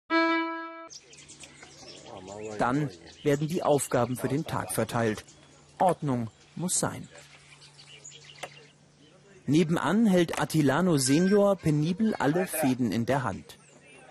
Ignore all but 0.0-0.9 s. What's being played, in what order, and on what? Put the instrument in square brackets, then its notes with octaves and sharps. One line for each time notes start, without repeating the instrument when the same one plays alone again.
[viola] E4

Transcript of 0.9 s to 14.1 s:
Dann werden die Aufgaben für den Tag verteilt. Ordnung muss sein. Nebenan hält Attilano Senior penibel alle Fäden in der Hand.